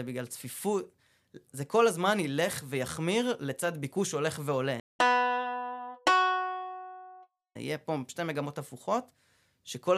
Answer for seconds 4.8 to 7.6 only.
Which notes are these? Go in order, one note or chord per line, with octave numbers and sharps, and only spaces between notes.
B3
F#4